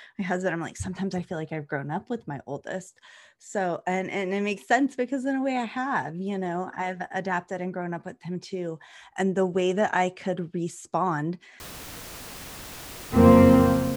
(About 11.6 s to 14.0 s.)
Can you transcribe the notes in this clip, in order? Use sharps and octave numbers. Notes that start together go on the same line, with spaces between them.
F#1 F2 F3 A#3 C4